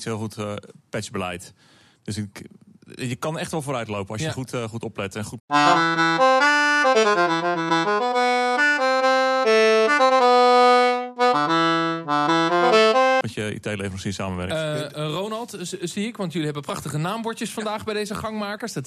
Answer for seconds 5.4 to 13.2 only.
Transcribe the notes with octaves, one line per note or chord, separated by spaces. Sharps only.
D3
F3
E3
E3
C4
D4
C4
A3
G#3
F3
E3
F3
E3
E3
G#3
B3
B3
D4
C4
C4
A3
D4
C4
C4
B3
B3
D3
E3
D3
E3
F3
B3
A3
C4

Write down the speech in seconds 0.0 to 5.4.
zo goed patchbeleid. Dus ik, je kan echt wel vooruit lopen als je ja. goed, uh, goed oplet en goed